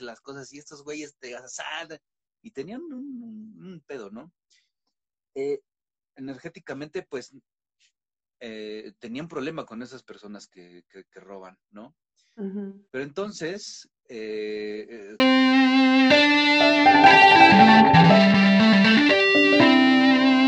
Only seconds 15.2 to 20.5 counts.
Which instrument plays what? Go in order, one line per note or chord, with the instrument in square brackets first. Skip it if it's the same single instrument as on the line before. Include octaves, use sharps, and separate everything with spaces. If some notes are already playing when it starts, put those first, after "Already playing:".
Already playing: [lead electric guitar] C4 [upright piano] C5
[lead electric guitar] D4 [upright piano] D5
[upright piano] E5
G5
A5
[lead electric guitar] E4 [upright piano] G5
[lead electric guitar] G4 [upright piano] A5
[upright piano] G5
A5
[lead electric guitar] E4 [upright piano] G5
[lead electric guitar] G3 [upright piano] A5
[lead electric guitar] A3 [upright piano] G5
[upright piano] A5
G5
A5
[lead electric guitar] E3 [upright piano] G5
[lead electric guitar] E3
[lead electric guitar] G3 [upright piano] E5
[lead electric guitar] G3
A3
G3
A3
D4
[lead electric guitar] G4 [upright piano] D5
[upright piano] D4
D4
[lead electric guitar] C4 [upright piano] E4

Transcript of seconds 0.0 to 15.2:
las cosas y estos güeyes te asaltan y tenían un, pedo, ¿no? Eh, energéticamente, pues, eh, tenían problema con esas personas que, que, roban, ¿no? Pero entonces, eh,